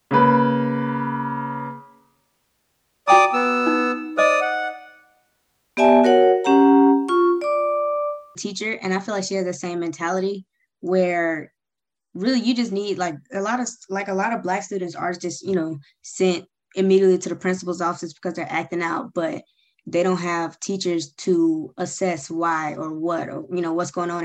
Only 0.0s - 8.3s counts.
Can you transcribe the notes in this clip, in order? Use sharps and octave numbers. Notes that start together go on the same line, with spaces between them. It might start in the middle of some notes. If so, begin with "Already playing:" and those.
C#3 A#3 B4
F#4 D5 G5 A#5 D6 D#6
B3 E6
D#4
C5 D5 D#5 D#6
F#5
B3 G4 D5 E5 G#5 A5
F#4 A#4 C#5 F#5
C#4 G4 F#5 A#5
F4 C#6
D5 D6